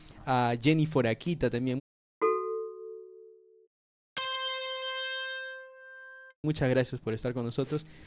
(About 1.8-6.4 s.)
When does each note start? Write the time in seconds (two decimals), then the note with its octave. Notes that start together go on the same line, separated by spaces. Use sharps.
2.22 F#4 A4
4.18 C5 C6